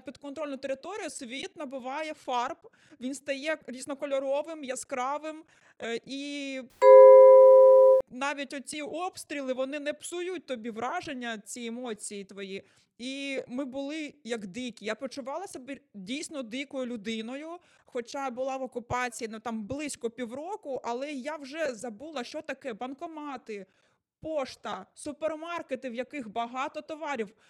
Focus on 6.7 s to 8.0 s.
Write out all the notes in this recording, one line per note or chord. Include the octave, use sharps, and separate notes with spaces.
G#4 C5 B5